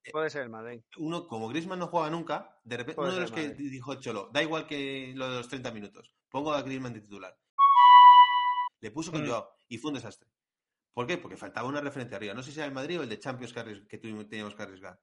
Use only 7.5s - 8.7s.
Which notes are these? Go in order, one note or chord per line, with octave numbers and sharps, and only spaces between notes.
C#6
B5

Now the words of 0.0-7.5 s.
Puede ser el Madrid. Uno, como Griezmann no juega nunca, de repente, uno de los que dijo Cholo, da igual que lo de los 30 minutos, pongo a Griezmann de titular.